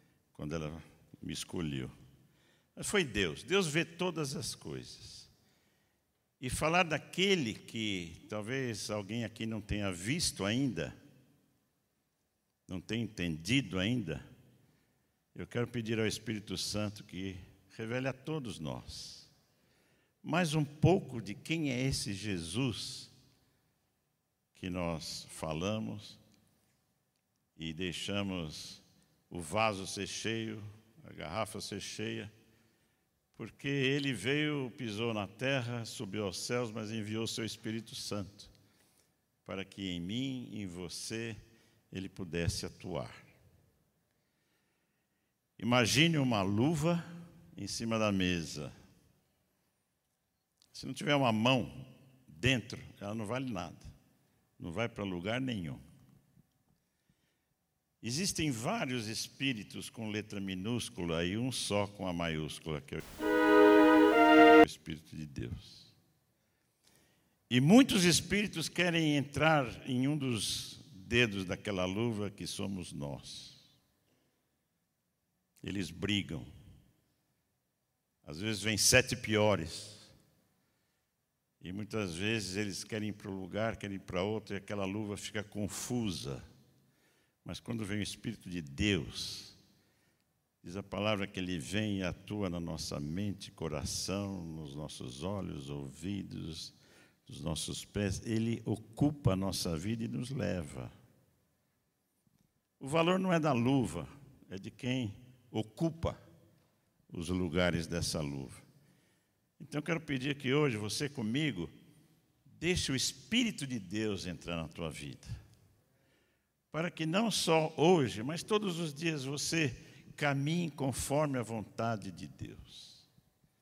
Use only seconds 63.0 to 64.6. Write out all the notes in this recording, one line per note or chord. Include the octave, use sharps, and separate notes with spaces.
D#4 G#4 B4
D#4 A#4 F5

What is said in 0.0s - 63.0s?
quando ela me escolheu. Mas foi Deus. Deus vê todas as coisas. E falar daquele que talvez alguém aqui não tenha visto ainda, não tenha entendido ainda, eu quero pedir ao Espírito Santo que revele a todos nós mais um pouco de quem é esse Jesus que nós falamos e deixamos o vaso ser cheio, a garrafa ser cheia porque ele veio, pisou na terra, subiu aos céus, mas enviou seu Espírito Santo, para que em mim, em você, ele pudesse atuar. Imagine uma luva em cima da mesa. Se não tiver uma mão dentro, ela não vale nada, não vai para lugar nenhum. Existem vários espíritos com letra minúscula e um só com a maiúscula, que é o